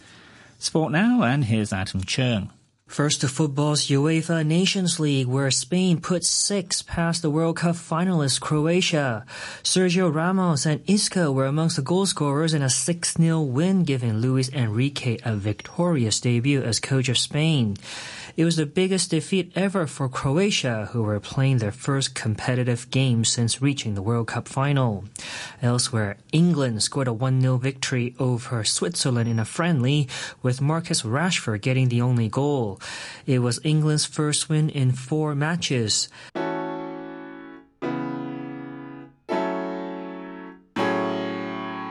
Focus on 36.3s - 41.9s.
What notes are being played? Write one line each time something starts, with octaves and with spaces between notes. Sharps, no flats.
E3 A3 C#4 F#4 A4
C#3 E3 B3
F#3 A3 C#4 E4 A4
A2 F#3 C#4 G#4